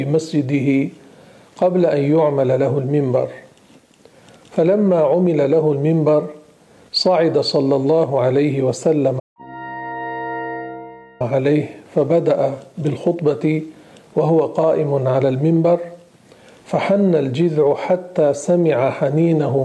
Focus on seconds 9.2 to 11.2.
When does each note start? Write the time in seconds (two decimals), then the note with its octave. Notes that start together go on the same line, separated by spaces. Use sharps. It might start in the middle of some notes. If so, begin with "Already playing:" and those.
9.39 C2 F5 A#5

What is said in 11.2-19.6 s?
عليه فبدأ بالخطبة وهو قائم على المنبر فحن الجذع حتى سمع حنينه